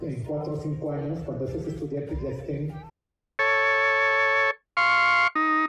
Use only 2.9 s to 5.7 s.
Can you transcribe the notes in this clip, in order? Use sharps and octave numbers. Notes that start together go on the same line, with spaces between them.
A4 C#5
F5 C6 C#6
D#4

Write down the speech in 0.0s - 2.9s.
en 4 o 5 años cuando esos estudiantes ya estén